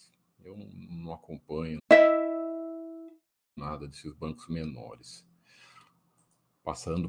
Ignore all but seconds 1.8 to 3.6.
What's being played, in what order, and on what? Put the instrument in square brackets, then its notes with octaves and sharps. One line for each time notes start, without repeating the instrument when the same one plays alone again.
[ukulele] E4 E5 [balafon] D#5